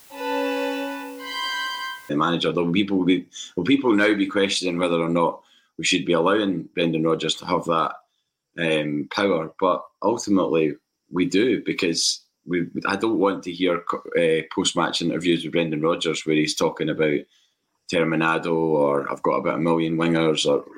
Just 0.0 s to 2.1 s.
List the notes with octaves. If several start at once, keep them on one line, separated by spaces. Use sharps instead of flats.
C#4 B4 A5
B5 C6 G6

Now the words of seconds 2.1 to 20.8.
the manager. There'll people be will people now be questioning whether or not we should be allowing Brendan Rodgers to have that um, power. But ultimately, we do because we, I don't want to hear uh, post-match interviews with Brendan Rodgers where he's talking about Terminado or I've got about a million wingers or